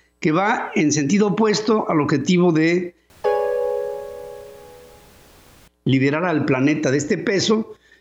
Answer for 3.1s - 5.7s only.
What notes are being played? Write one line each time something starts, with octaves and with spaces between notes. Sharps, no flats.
G#4 B4 C#5 D5 G#5